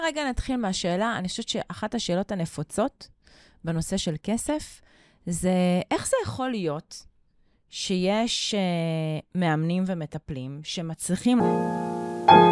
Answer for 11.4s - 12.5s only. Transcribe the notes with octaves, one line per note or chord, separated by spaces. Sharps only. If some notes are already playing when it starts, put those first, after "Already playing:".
Already playing: A#2 F3 G#3 G#5
F3 G#3 G#5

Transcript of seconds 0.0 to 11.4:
רגע נתחיל מהשאלה, אני חושבת שאחת השאלות הנפוצות בנושא של כסף, זה איך זה יכול להיות שיש uh, מאמנים ומטפלים שמצליחים